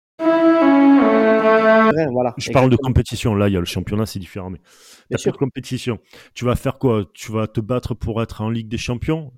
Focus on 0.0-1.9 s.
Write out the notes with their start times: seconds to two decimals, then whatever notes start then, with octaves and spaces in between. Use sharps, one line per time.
0.21 E4
0.62 C#4
1.02 A3
1.41 A3